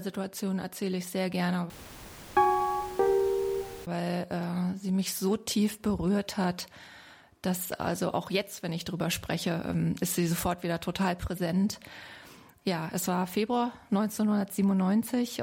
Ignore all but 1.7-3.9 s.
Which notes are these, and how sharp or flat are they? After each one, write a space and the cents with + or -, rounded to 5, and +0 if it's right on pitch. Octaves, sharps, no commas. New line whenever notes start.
F#4 +0 G#5 -5 C#6 +30
G4 +0 A#4 +0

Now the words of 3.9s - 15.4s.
weil äh, sie mich so tief berührt hat, dass also auch jetzt, wenn ich drüber spreche, ähm, ist sie sofort wieder total präsent. Ja, es war Februar 1997